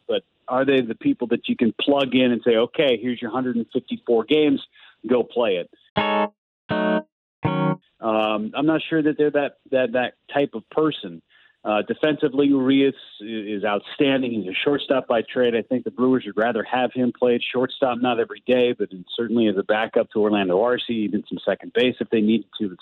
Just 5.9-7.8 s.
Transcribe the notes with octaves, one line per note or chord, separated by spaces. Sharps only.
G#3 D#4 A4 C#5
F#3 A3 D#4
D#3 F#3 C#4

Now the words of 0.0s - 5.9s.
But are they the people that you can plug in and say, "Okay, here's your 154 games, go play it"?